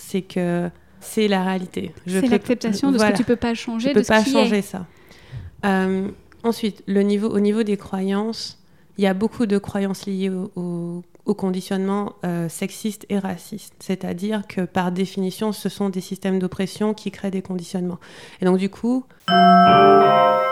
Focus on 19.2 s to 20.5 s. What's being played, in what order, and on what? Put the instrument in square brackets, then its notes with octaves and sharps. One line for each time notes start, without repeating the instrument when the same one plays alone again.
[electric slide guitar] F#3 [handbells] F#4 F5 G6 [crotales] E6
[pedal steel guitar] D3 G4 [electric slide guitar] G#3 D5
[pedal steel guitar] C5 [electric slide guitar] D#5 G5 A#5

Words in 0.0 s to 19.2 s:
c'est que C'est la réalité. C'est l'acceptation de ce que tu peux pas changer. Tu peux pas changer ça. Euh, ensuite, le niveau, au niveau des croyances, il y a beaucoup de croyances liées au, conditionnement euh, sexiste et raciste. C'est-à-dire que par définition, ce sont des systèmes d'oppression qui créent des conditionnements. Et donc du coup,